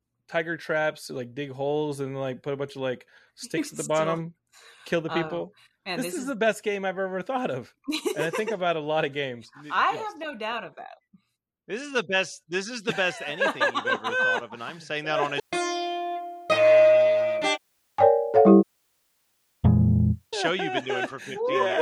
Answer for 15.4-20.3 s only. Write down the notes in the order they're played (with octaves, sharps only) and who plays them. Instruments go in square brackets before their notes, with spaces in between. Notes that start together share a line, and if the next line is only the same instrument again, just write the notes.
[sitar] F4
A2 D#5
D4 G4
[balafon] A#4 C#5 D5 G5 G#5
A4 C#5 F5 F#5
G3 E4 G4
[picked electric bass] F2 A#2 E3 G#3